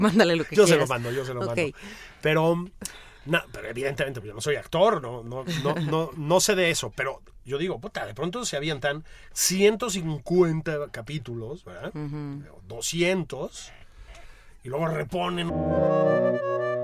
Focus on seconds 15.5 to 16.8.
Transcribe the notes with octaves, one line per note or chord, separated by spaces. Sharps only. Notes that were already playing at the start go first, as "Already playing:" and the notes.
Already playing: E2 D#3
F#3 C5
C5
C#5
B2 D5
D5
D5
B2 C#5
D5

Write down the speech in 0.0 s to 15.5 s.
mándale lo que yo se lo quieras. mando, yo se lo Ok. mando. Pero, no, pero evidentemente, pues, yo no soy actor, no, no, no, no, no sé de eso, pero yo digo, puta, de pronto se avientan 150 capítulos, ¿verdad? O 200, y luego reponen